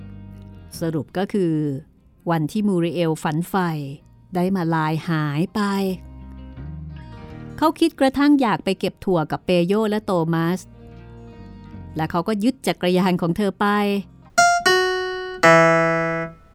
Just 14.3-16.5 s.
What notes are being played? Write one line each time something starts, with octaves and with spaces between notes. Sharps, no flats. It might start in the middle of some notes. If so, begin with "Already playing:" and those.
F5
F#4
E3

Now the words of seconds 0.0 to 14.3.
สรุปก็คือวันที่มูริเอลฝันไฟได้มาลายหายไปเขาคิดกระทั่งอยากไปเก็บถั่วกับเปโยและโตมัสและเขาก็ยึดจักรยานของเธอไป